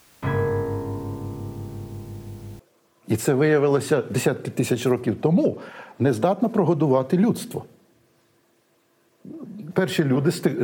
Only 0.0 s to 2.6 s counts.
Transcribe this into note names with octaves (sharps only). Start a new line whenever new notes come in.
G1 G#2 C#3 A#3 B5 G#6